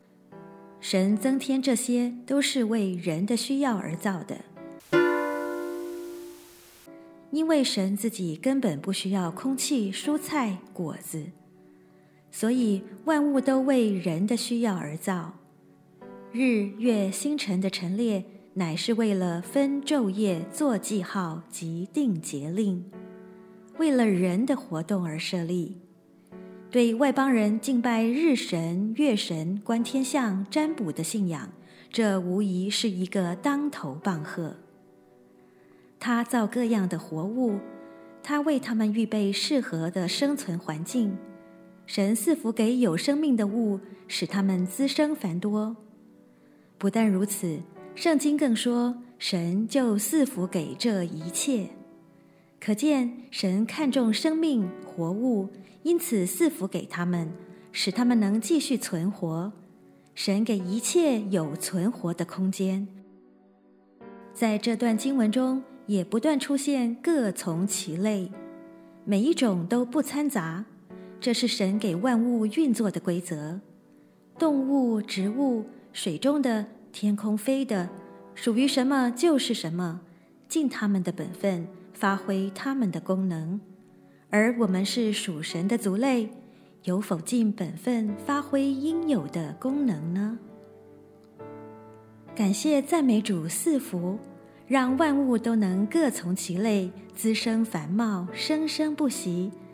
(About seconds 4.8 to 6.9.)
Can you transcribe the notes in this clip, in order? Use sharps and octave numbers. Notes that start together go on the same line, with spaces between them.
D4 F4 B4